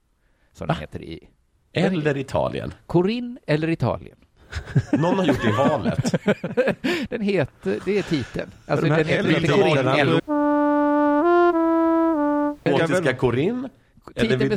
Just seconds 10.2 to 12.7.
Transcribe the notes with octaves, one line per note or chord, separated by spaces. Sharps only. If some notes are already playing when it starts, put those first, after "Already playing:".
D4
F4
E4
D4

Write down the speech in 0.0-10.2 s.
Som den Va? heter i Eller Italien. Corinne eller Italien. Någon har gjort det valet. Den heter, det är titeln. Alltså De här den heter inte Corinne eller